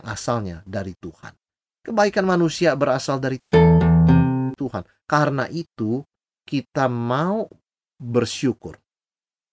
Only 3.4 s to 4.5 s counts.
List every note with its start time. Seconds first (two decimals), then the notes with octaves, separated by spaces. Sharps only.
3.53 E2 A4
3.81 E2
4.08 C3